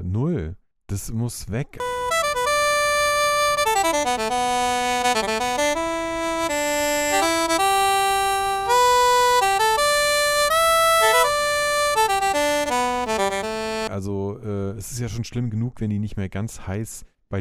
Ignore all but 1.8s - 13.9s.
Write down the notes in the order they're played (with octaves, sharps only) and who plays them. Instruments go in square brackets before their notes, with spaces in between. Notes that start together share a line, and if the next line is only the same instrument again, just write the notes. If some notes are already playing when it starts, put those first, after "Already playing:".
Already playing: [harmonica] B4
E5
D5
B4
D5
D5
A4
G4
E4
D4
B3
A3
B3
B3
A3
G3
A3
B3
D4
E4
D4
G4
E4
E4
G4
B4
G4
A4
D5
E5
A4
B4
D5
A4
G4
G4
D4
D4
B3
A3
G3
G3
A3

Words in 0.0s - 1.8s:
Null. Das muss weg.